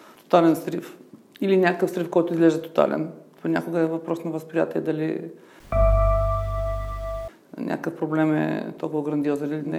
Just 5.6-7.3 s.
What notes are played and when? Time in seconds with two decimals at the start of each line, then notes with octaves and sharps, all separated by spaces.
5.72 G1 E5 D6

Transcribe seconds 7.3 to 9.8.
някакъв проблем е толкова грандиозен или не.